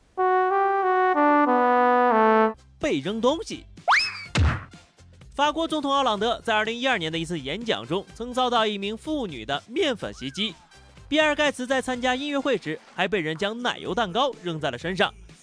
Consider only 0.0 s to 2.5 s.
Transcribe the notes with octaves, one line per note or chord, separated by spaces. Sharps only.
F#4
G4
F#4
D4
B3
A3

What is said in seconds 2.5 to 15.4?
被扔东西。法国总统奥朗德在2012年的一次演讲中，曾遭到一名妇女的面粉袭击。比尔盖茨在参加音乐会时，还被人将奶油蛋糕扔在了身上。